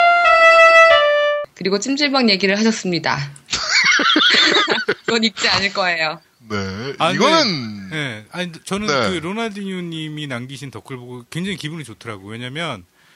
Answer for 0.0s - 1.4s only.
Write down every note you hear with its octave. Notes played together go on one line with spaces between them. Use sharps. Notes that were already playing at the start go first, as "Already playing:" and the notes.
Already playing: F5
E5
D5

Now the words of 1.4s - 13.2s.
그리고 찜질방 얘기를 하셨습니다. 그건 읽지 않을 거예요. 네. 아, 이거는 네. 아니, 저는 네. 그 로나디뉴 님이 남기신 댓글 보고 굉장히 기분이 좋더라고요. 왜냐면,